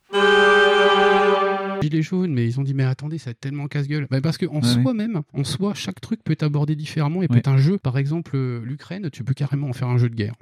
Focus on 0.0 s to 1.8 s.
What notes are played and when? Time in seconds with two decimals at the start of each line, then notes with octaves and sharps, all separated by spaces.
0.14 G3 G#3 G4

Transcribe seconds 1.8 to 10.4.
gilets jaunes, mais ils ont dit mais attendez, ça va être tellement casse-gueule. Bah, parce que en Ouais, soi même, en soi, chaque truc peut être abordé différemment et peut être un jeu. Par exemple, euh, l'Ukraine, tu peux carrément en faire un jeu de guerre.